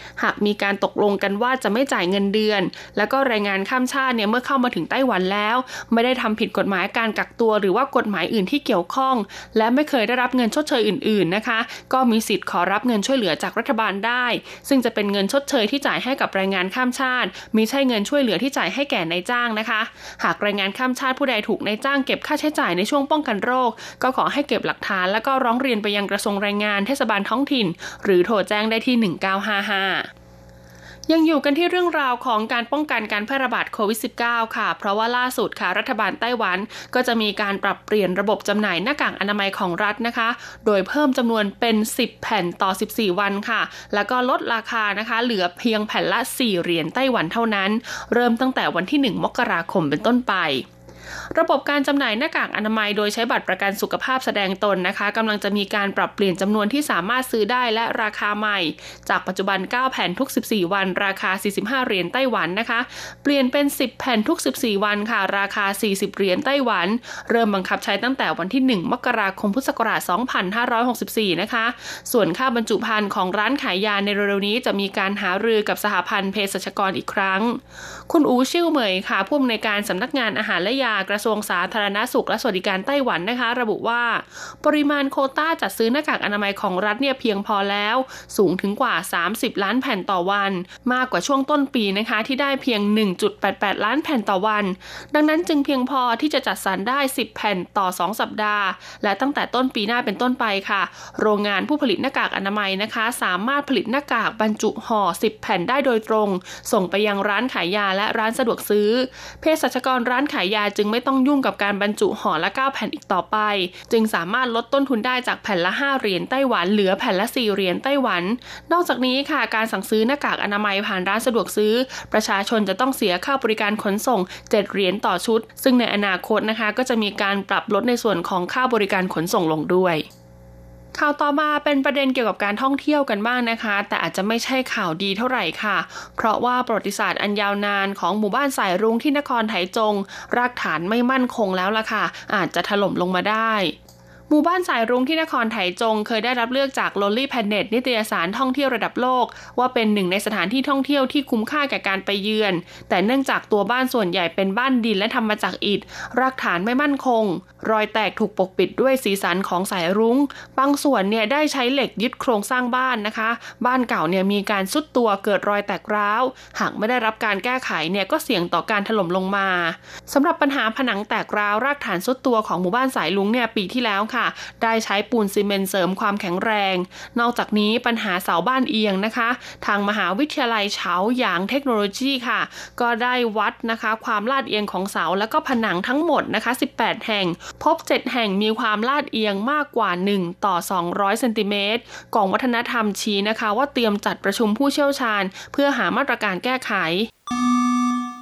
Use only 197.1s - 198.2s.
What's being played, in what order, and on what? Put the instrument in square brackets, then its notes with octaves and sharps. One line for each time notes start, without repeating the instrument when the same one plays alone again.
[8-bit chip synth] B3 D6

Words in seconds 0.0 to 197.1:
หากมีการตกลงกันว่าจะไม่จ่ายเงินเดือนแล้วก็แรงงานข้ามชาติเนี่ยเมื่อเข้ามาถึงไต้หวันแล้วไม่ได้ทำผิดกฎหมายการกักตัว หรือว่ากฎหมายอื่นที่เกี่ยวข้องและไม่เคยได้รับเงินชดเชยอื่น ๆนะคะก็มีสิทธิ์ขอรับเงินช่วยเหลือจากรัฐบาลได้ซึ่งจะเป็นเงินชดเชยที่จ่ายให้กับแรงงานข้ามชาติมิใช่เงินช่วยเหลือที่จ่ายให้แก่นายจ้างนะคะหากแรงงานข้ามชาติผู้ใดถูกนายจ้างเก็บค่าใช้จ่ายในช่วงป้องกันโรคก็ขอให้เก็บหลักฐาน แล้วก็ร้องเรียนไปยังกระทรวงแรงงานเทศบาลท้องถิ่น หรือโทรแจ้งได้ที่ 1955 ยังอยู่กันที่เรื่องราวของการป้องกันการแพร่ระบาดโควิด -19 ค่ะ เพราะว่าล่าสุดค่ะรัฐบาลไต้หวัน ก็จะมีการปรับเปลี่ยนระบบจำหน่ายหน้ากากอนามัยของรัฐนะคะ โดยเพิ่มจำนวนเป็น 10 แผ่นต่อ 14 วันค่ะ แล้วก็ลดราคานะคะ เหลือเพียงแผ่นละ 4 เหรียญไต้หวันเท่านั้น เริ่มตั้งแต่วันที่ 1 มกราคมเป็นต้นไป ระบบการจำหน่ายหน้ากากอนามัยโดยใช้บัตรประกันสุขภาพแสดงตนนะคะกำลังจะมีการปรับเปลี่ยนจำนวนที่สามารถซื้อได้และราคาใหม่ จากปัจจุบัน 9 แผ่นทุก 14 วัน ราคา 45 เหรียญไต้หวันนะคะ เปลี่ยนเป็น 10 แผ่นทุก 14 วันค่ะ ราคา 40 เหรียญไต้หวัน เริ่มบังคับใช้ตั้งแต่วันที่ 1 มกราคมพุทธศักราช 2564 นะคะ ส่วนค่าบรรจุภัณฑ์ของร้านขายยาในเร็วๆนี้จะมีการหารือกับสหพันธ์เภสัชกรอีกครั้งคุณอูชิวเหมยค่ะผู้อำนวยการสำนักงานอาหารและยากระทรวงสาธารณาสุขและสวัสดิการไต้หวันนะคะ ระบุว่าปริมาณโคต้าจัดซื้อหน้ากากอนามัยของรัฐเนี่ยเพียงพอแล้วสูงถึงกว่า 30 ล้านแผ่นต่อวัน มากกว่าช่วงต้นปีนะคะ ที่ได้เพียง 1.88 ล้านแผ่นต่อวัน ดังนั้นจึงเพียงพอที่จะจัดสรรได้ 10 แผ่นต่อ 2 สัปดาห์ และตั้งแต่ต้นปีหน้าเป็นต้นไปค่ะ โรงงานผู้ผลิตหน้ากากอนามัยนะคะ สามารถผลิตหน้ากากบรรจุห่อ 10 แผ่นได้โดยตรง ส่งไปยังร้านขายยาและร้านสะดวกซื้อ เภสัชกรร้านขายยาจึงไม่ต้องยุ่งกับการบรรจุห่อละ 9 แผ่นอีกต่อไป จึงสามารถลดต้นทุนได้จากแผ่นละ 5 เหรียญไต้หวันเหลือแผ่นละ 4 เหรียญไต้หวัน นอกจากนี้ค่ะการสั่งซื้อหน้ากากอนามัยผ่านร้านสะดวกซื้อ ประชาชนจะต้องเสียค่าบริการขนส่ง 7 เหรียญต่อชุด ซึ่งในอนาคตนะคะก็จะมีการปรับลดในส่วนของค่าบริการขนส่งลงด้วย ข่าวต่อมาเป็นประเด็นเกี่ยวกับการท่องเที่ยวกันบ้างนะคะ แต่อาจจะไม่ใช่ข่าวดีเท่าไหร่ค่ะเพราะว่าประวัติศาสตร์อันยาวนานของหมู่บ้านสายรุ้งที่นครไถจงรากฐานไม่มั่นคงแล้วล่ะค่ะ อาจจะถล่มลงมาได้ หมู่บ้านสายรุ้งที่นครไถจง เคยได้รับเลือกจาก Lonely Planet นิตยสารท่องเที่ยวระดับโลก ว่าเป็นหนึ่งในสถานที่ท่องเที่ยวที่คุ้มค่าแก่การไปเยือนแต่เนื่องจากตัวบ้านส่วนใหญ่เป็นบ้านดินและทำมาจากอิฐรากฐานไม่มั่นคงรอยแตกถูกปกปิดด้วยสีสันของสายรุง้งบางส่วนเนี่ยได้ใช้เหล็กยึดโครงสร้างบ้านนะคะบ้านเก่าเนี่ยมีการซุดตัวเกิดรอยแตกร้าวหากไม่ได้รับการแก้ไขเนี่ยก็เสี่ยงต่อการถล่มลงมาสำหรับปัญหาผนังแตกร้าวรากฐานซุดตัวของหมู่บ้านสายลุงเนี่ยปีที่แล้วค่ะค่ะได้ใช้ปูนซีเมนต์เสริมความแข็งแรงนอกจากนี้ปัญหาเสาบ้านเอียงนะคะทางมหาวิทยาลัยเฉาหยางเทคโนโลยีค่ะ ก็ได้วัดนะคะความลาดเอียงของเสาแล้วก็ผนังทั้งหมดนะคะ 18 แห่ง พบ 7 แห่งมีความลาดเอียงมากกว่า 1 ต่อ 200 เซนติเมตร กองวัฒนธรรมชี้นะคะ ว่าเตรียมจัดประชุมผู้เชี่ยวชาญ เพื่อหามาตรการแก้ไข